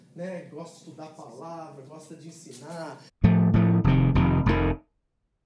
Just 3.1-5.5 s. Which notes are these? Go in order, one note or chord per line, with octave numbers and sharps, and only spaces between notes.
A2 F3 A3
A2 F3 A3
F1 F2 C3 D#3
F1 F2 C3 D#3
F1 F2 C3 D#3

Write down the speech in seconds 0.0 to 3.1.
né? Gosta de estudar a palavra, gosta de ensinar.